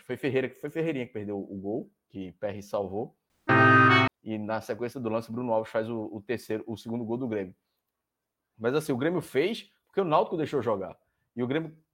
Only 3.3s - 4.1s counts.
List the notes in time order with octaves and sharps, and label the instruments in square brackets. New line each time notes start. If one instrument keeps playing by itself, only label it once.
[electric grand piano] A2 C3 [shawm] D#4
[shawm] F#4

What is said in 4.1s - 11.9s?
E na sequência do lance, Bruno Alves faz o, o terceiro, o segundo gol do Grêmio. Mas assim, o Grêmio fez porque o Náutico deixou jogar. E o Grêmio